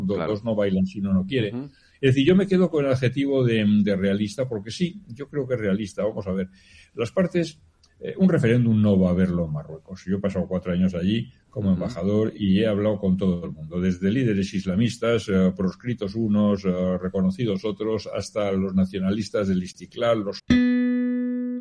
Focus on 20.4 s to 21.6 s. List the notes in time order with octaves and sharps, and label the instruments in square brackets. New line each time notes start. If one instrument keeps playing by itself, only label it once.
[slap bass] B3